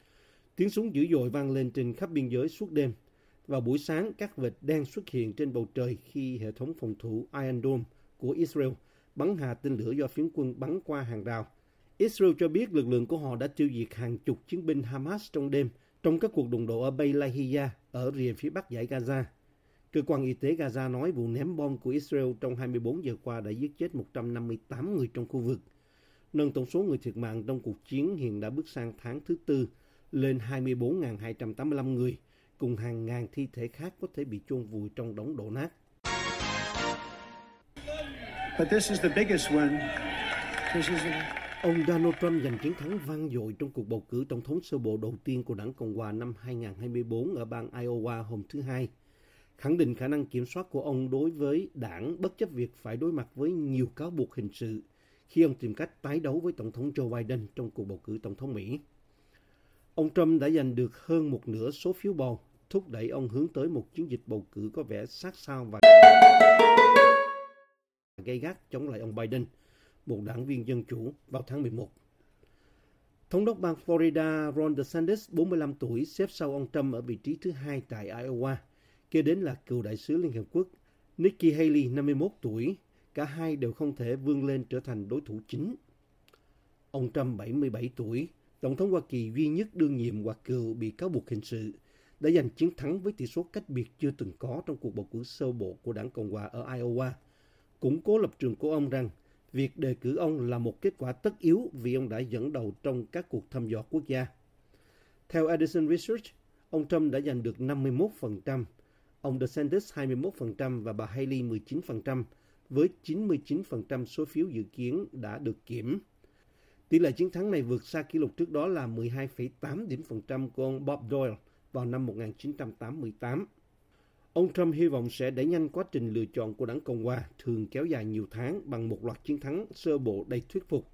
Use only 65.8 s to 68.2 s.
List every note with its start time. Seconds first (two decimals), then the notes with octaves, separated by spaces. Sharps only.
65.83 E5
66.03 F#5
66.22 F#5
66.40 E5
66.59 A#4
66.77 B4
66.96 C#5